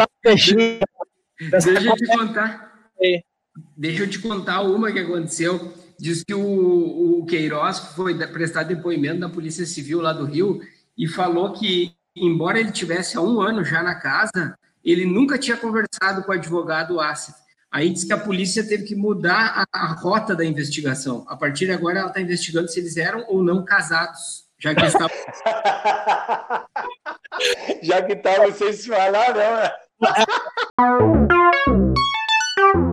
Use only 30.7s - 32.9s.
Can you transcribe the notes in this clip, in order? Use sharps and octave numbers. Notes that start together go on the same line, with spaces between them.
B3
A2
D2
F4
C#5
C2
C#6
A5
A5
F#6
G4
F2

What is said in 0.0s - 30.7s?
Deixa eu te contar. Deixa eu te contar uma que aconteceu. Diz que o, o Queiroz foi prestar depoimento na Polícia Civil lá do Rio e falou que, embora ele tivesse há um ano já na casa, ele nunca tinha conversado com o advogado Assis. Aí diz que a polícia teve que mudar a, a rota da investigação. A partir de agora, ela está investigando se eles eram ou não casados, já que estavam. já que estavam sem se falar, não, é?